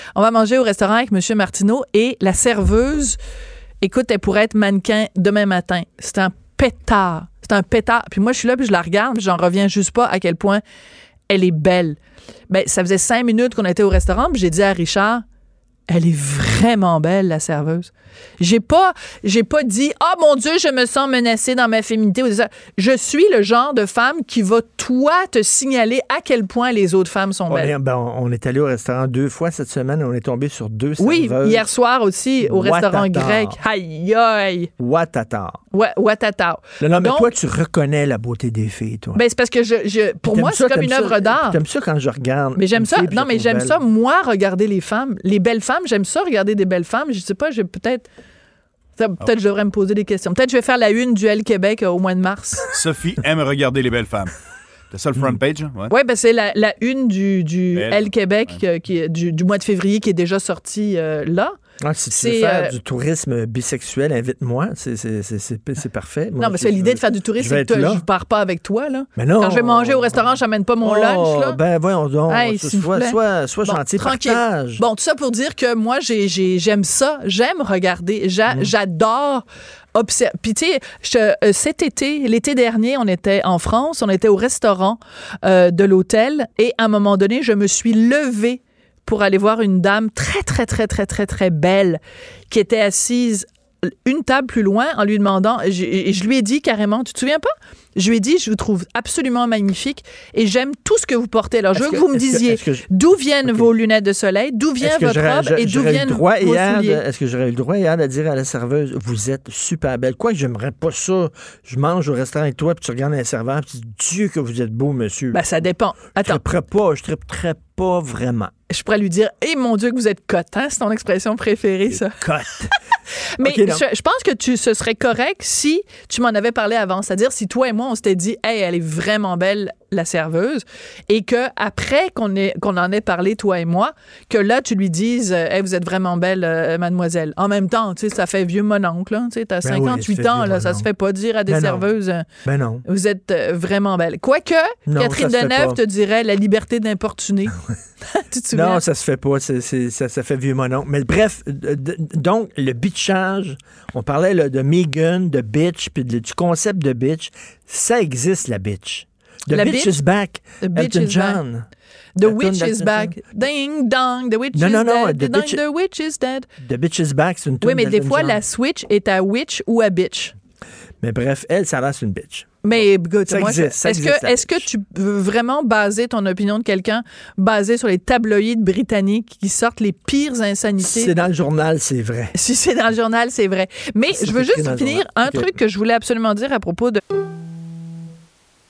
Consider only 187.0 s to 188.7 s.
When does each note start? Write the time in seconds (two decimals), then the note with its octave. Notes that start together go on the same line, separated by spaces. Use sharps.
187.10 E3 G4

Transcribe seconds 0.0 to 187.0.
On va manger au restaurant avec M. Martino et la serveuse, écoute, elle pourrait être mannequin demain matin. C'est un pétard. C'est un pétard. Puis moi, je suis là, puis je la regarde, puis j'en reviens juste pas à quel point elle est belle. Ben, ça faisait cinq minutes qu'on était au restaurant, puis j'ai dit à Richard, elle est vraiment belle, la serveuse. J'ai pas, j'ai pas dit, ah mon Dieu, je me sens menacée dans ma féminité. Je suis le genre de femme qui va, toi, te signaler à quel point les autres femmes sont On est, belles. ben, on est allé au restaurant deux fois cette semaine. On est tombé sur deux Oui, serveuses. hier soir aussi, au restaurant grec. Aïe, aïe. Ouattata. Ouais, Ouattata. Non, non, mais Donc, toi, tu reconnais la beauté des filles, toi. ben, c'est parce que je, je- pour moi, c'est comme une œuvre d'art. T'aimes ça quand je regarde. Mais j'aime ça. Non, mais j'aime ça, moi, regarder les femmes. Les belles femmes, j'aime ça, regarder des belles femmes. Je sais pas, j'ai peut-être. Peut-être je devrais me poser des questions. Peut-être je vais faire la une du L Québec euh, au mois de mars. Sophie aime regarder les belles femmes. C'est ça le front page? hein? Ouais. Oui, ben c'est la, la une du, du. L Québec euh, qui du, du mois de février qui est déjà sortie euh, là. Ah, si tu C'est, veux faire euh, du tourisme bisexuel, invite-moi. C'est- parfait. Moi, non, mais c'est l'idée de faire du tourisme, je c'est que je pars pas avec toi. Là. Mais non. Quand je vais manger au restaurant, je n'amène pas mon Oh, lunch. Là. Ben voyons donc. Hey, sois, sois Bon, gentil, tranquille. partage. Bon, tout ça pour dire que moi, j'ai- j'ai- j'aime ça. J'aime regarder. Mm. J'adore observer. Puis, tu sais, euh, cet été, l'été dernier, on était en France, on était au restaurant euh, de l'hôtel et à un moment donné, je me suis levée pour aller voir une dame très, très, très, très, très, très belle qui était assise une table plus loin en lui demandant, et je lui ai dit carrément, tu te souviens pas? Je lui ai dit, je vous trouve absolument magnifique et j'aime tout ce que vous portez. Alors, je veux que, que- vous me disiez je- d'où viennent vos lunettes de soleil, d'où vient votre robe et d'où viennent vos souliers? Est-ce que j'aurais eu le droit hier de dire à la serveuse, vous êtes super belle? Quoi que j'aimerais pas ça. Je mange au restaurant avec toi, puis tu regardes un serveur, puis tu dis, Dieu que vous êtes beau, monsieur. Ben, ça dépend. Attends. Je triperais pas, je triperais pas vraiment. Je pourrais lui dire, eh mon Dieu, que vous êtes cote, hein? C'est ton expression préférée, ça. Cote. Mais je, je pense que tu, ce serait correct si tu m'en avais parlé avant. C'est-à-dire si toi et moi, on s'était dit, hey, elle est vraiment belle, la serveuse, et que après qu'on ait- qu'on en ait parlé, toi et moi, que là, tu lui dises, euh, hey, vous êtes vraiment belle, euh, mademoiselle. En même temps, tu sais, ça fait vieux mon oncle, là. Tu sais, t'as Ben oui, 58 ça fait ans, là, ça mon se fait pas dire à des Ben serveuses, euh, Ben non. vous êtes vraiment belle. Quoique, Non, Catherine Deneuve te dirait la liberté d'importuner. tu te souviens? Non, ça se fait pas. Ça, ça fait vieux monon. Mais bref, donc, le bitchage, on parlait là, de Megan, de bitch, puis du concept de bitch. Ça existe, la bitch. The La bitch, bitch- is back. The bitch Elton is back. John. The La witch is back. Ding dong, the witch Non, is non, non, dead. the bitch- the witch is dead. The bitch is back, c'est une Oui, mais des fois, John. la switch est à witch ou à bitch. Mais bref, elle, ça reste une bitch. Mais écoute, Ça moi, existe, est-ce que, est-ce que tu veux vraiment baser ton opinion de quelqu'un basé sur les tabloïds britanniques qui sortent les pires insanités? C'est dans le journal, c'est vrai. Si c'est dans le journal, c'est vrai. Mais je veux juste finir un truc que je voulais absolument dire à propos de